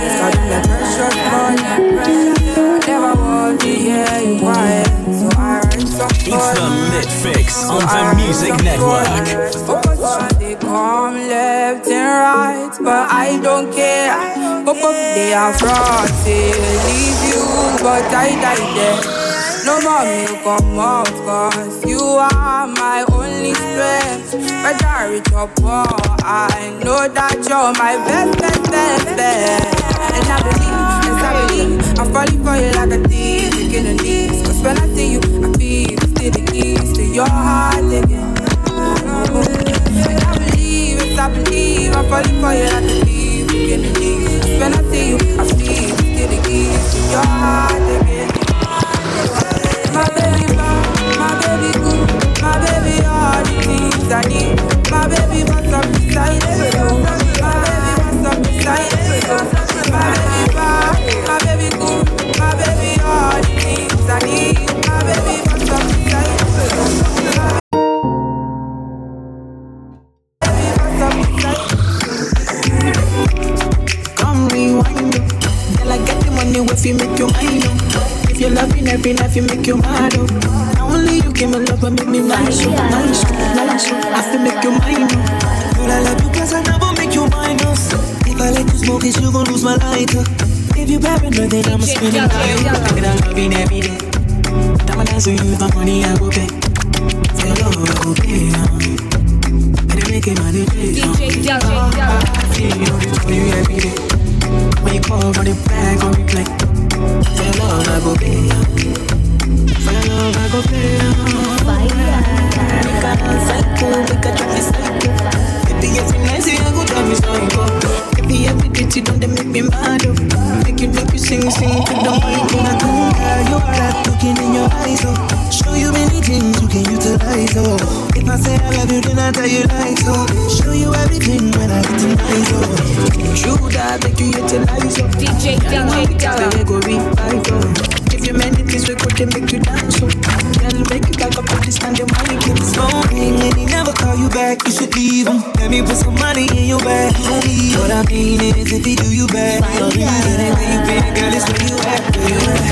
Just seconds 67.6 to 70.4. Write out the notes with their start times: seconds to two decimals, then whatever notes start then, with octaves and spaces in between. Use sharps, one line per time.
67.73 D#4 A#4 A#5
68.03 D2 C3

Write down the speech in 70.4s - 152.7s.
paranoid, then I'ma spend it on you. I'm loving every day. Time I dance with you, my money I go pay. For your love, I go pay. They make it money pay. DJ Della. I feel you this for you every day. When you call, run it back on replay. For your love, I go pay. For your love, I go pay. We got cycle, we got traffic cycle. Baby, every night say I go drive me psycho. Baby, every day you don't make me mad oh. Make you make you sing, sing to the mic. When I come girl, you're right, looking in your eyes oh. Show you many things you can utilize oh. If I say I love you, then I tell you lies oh. Show you everything when I get oh. oh. oh. to nice oh. True that make you utilize oh. DJ Della. Baby, go revive oh. Give you many things we could make you dance oh. Girl, make you back up and stand your mic in this morning and he never call you back, you should leave him. Let me put some money in your bag. What I mean is if he do you bad, don't leave it ain't where you been, girl, it's where you at, where you at.